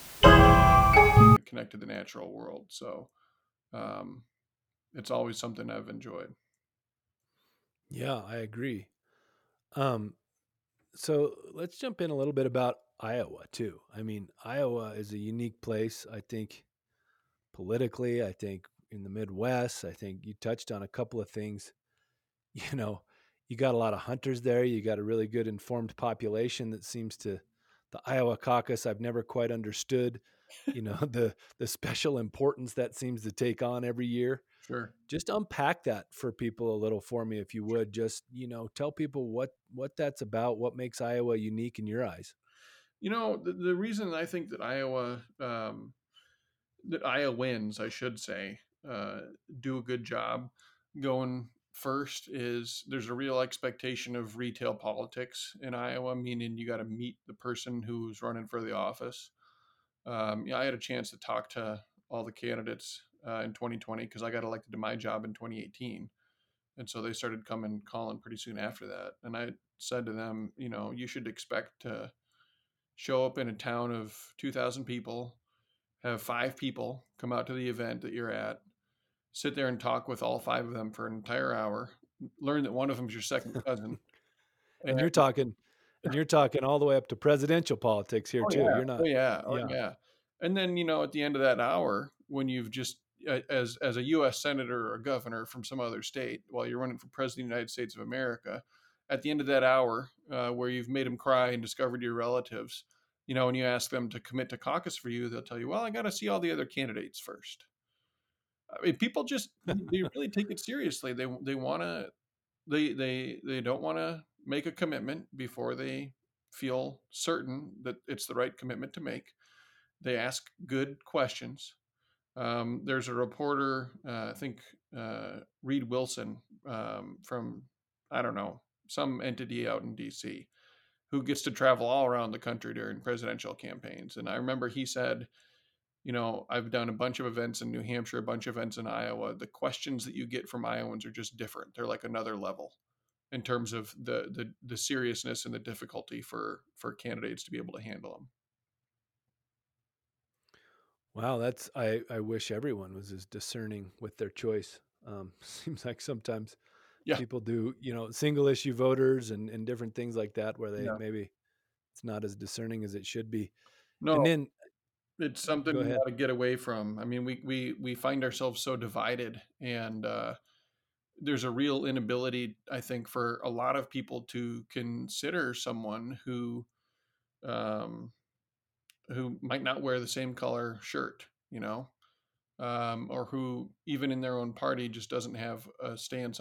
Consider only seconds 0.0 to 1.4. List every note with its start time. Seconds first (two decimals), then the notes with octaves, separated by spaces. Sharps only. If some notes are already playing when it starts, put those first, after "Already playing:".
0.23 F1 B1 G2 E3 G#4 C5 C#5 F#7
0.37 G5 D6
0.93 G#4 C#7
1.16 A2 C3 A3 D#6